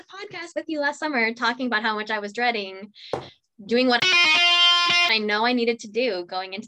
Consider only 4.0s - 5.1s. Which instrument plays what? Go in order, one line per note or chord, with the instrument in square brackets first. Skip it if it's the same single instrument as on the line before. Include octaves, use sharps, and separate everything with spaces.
[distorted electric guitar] F#4
F4
D#4
F4
F4